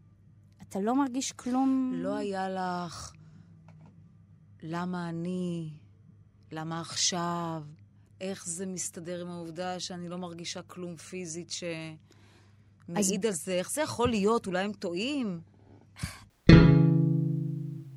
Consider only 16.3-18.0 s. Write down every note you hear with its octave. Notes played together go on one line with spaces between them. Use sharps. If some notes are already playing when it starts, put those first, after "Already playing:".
C#3 E3